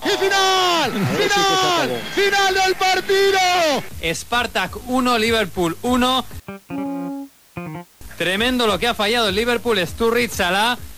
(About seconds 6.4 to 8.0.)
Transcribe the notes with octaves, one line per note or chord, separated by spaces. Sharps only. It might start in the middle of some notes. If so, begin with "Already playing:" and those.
G3
F3 C#4
G3
F3
F3
D#3
F3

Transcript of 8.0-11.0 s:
Tremendo lo que ha fallado el Liverpool, Sturridge, Salah.